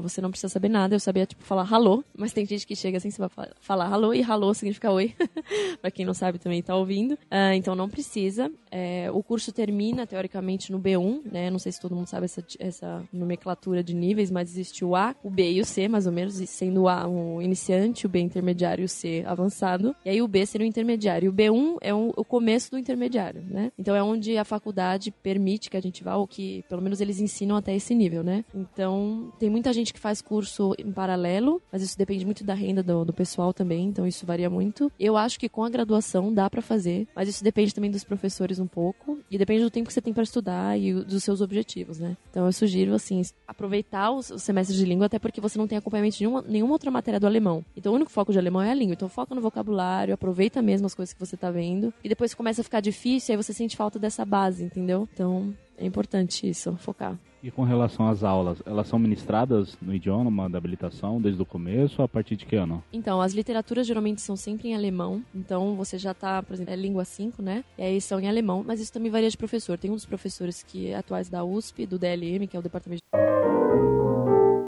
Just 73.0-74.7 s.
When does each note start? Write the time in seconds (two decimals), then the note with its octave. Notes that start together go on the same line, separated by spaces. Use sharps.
73.13 G#2 C#5 D#5
73.27 C5 D5
73.42 F3 G#3 B3 D4 A#4 C5
73.56 A4 B4
73.70 C2 G#4 A#4
73.99 B2 G#3 C4
74.26 B1 G4 A4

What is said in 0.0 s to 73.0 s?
Você não precisa saber nada. Eu sabia, tipo, falar alô, mas tem gente que chega assim, você vai falar alô e alô significa oi. para quem não sabe também tá ouvindo. Uh, então, não precisa. É, o curso termina, teoricamente, no B1, né? Não sei se todo mundo sabe essa, essa nomenclatura de níveis, mas existe o A, o B e o C, mais ou menos, sendo o A um iniciante, o B intermediário e o C avançado. E aí o B seria o intermediário. O B1 é um, o começo do intermediário, né? Então é onde a faculdade permite que a gente vá, ou que pelo menos eles ensinam até esse nível, né? Então tem muita gente que faz curso em paralelo, mas isso depende muito da renda do, do pessoal também, então isso varia muito. Eu acho que com a graduação dá para fazer, mas isso depende também dos professores um pouco e depende do tempo que você tem para estudar e dos seus objetivos, né? Então eu sugiro, assim, aproveitar os, semestres de língua, até porque você não tem acompanhamento de nenhuma, nenhuma outra matéria do alemão. Então o único foco de alemão é a língua. Então foca no vocabulário, aproveita mesmo as coisas que você tá vendo. E depois começa a ficar difícil, aí você sente falta dessa base, entendeu? Então é importante isso, focar. E com relação às aulas, elas são ministradas no idioma da habilitação desde o começo, a partir de que ano? Então, as literaturas geralmente são sempre em alemão. Então, você já está, por exemplo, é língua 5, né? E aí são em alemão, mas isso também varia de professor. Tem um dos professores que é atuais da USP, do DLM, que é o Departamento